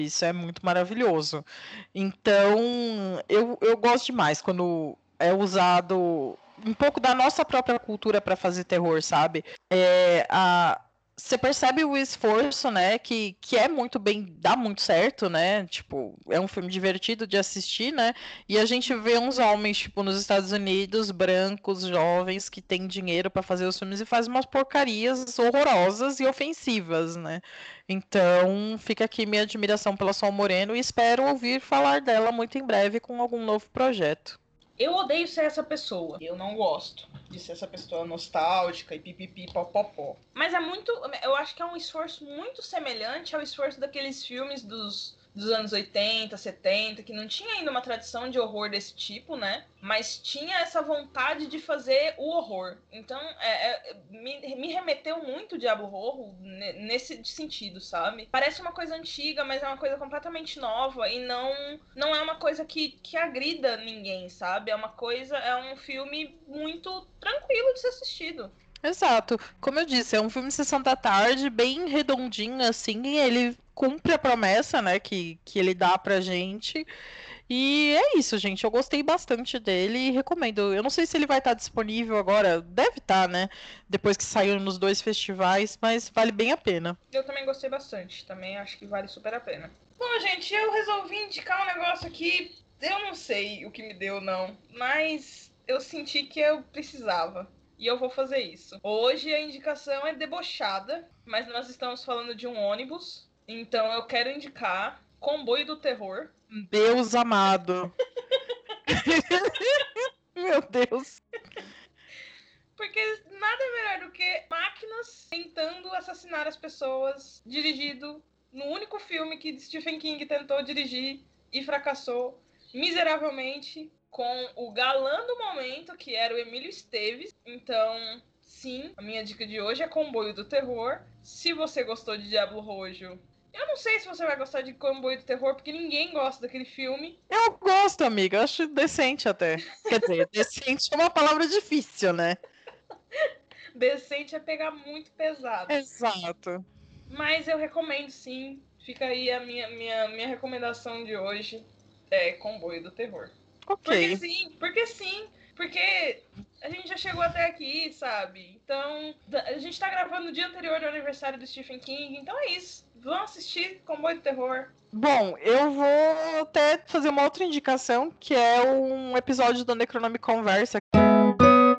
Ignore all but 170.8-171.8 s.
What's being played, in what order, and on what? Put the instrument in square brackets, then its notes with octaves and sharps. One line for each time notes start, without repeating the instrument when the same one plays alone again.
[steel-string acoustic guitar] G#3 B3 [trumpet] E5
[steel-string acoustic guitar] B3 C#5 [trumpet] D#6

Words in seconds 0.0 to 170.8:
Isso é muito maravilhoso. Então, eu, eu gosto demais quando é usado um pouco da nossa própria cultura para fazer terror, sabe? É, a, você percebe o esforço, né? Que, que é muito bem, dá muito certo, né? Tipo, é um filme divertido de assistir, né? E a gente vê uns homens, tipo, nos Estados Unidos, brancos, jovens, que têm dinheiro para fazer os filmes e fazem umas porcarias horrorosas e ofensivas, né? Então, fica aqui minha admiração pela Sol Moreno e espero ouvir falar dela muito em breve com algum novo projeto. Eu odeio ser essa pessoa. Eu não gosto de ser essa pessoa nostálgica e pipipi popopó. Mas é muito. Eu acho que é um esforço muito semelhante ao esforço daqueles filmes dos dos anos 80, 70, que não tinha ainda uma tradição de horror desse tipo, né? Mas tinha essa vontade de fazer o horror. Então, é, é, me, me, remeteu muito o Diabo Horror nesse sentido, sabe? Parece uma coisa antiga, mas é uma coisa completamente nova e não, não é uma coisa que, que agrida ninguém, sabe? É uma coisa, é um filme muito tranquilo de ser assistido. Exato. Como eu disse, é um filme sessão da tarde, bem redondinho, assim, ele cumpre a promessa, né, que, que ele dá pra gente. E é isso, gente. Eu gostei bastante dele e recomendo. Eu não sei se ele vai estar disponível agora. Deve estar, né? Depois que saiu nos dois festivais, mas vale bem a pena. Eu também gostei bastante. Também acho que vale super a pena. Bom, gente, eu resolvi indicar um negócio aqui. Eu não sei o que me deu, não. Mas eu senti que eu precisava. E eu vou fazer isso. Hoje a indicação é debochada, mas nós estamos falando de um ônibus então eu quero indicar Comboio do Terror. Deus amado. Meu Deus. Porque nada melhor do que máquinas tentando assassinar as pessoas, dirigido no único filme que Stephen King tentou dirigir e fracassou miseravelmente com o galã do momento, que era o Emílio Esteves. Então, sim, a minha dica de hoje é Comboio do Terror. Se você gostou de Diablo Rojo, eu não sei se você vai gostar de Comboio do Terror, porque ninguém gosta daquele filme. Eu gosto, amiga. Eu acho decente até. Quer dizer, decente é uma palavra difícil, né? decente é pegar muito pesado. Exato. Mas eu recomendo sim. Fica aí a minha, minha, minha recomendação de hoje. É Comboio do Terror. Ok. Porque sim, porque sim. Porque a gente já chegou até aqui, sabe? Então, a gente tá gravando no dia anterior do aniversário do Stephen King, então é isso. Vão assistir Comboio do Terror. Bom, eu vou até fazer uma outra indicação, que é um episódio do Necronome Conversa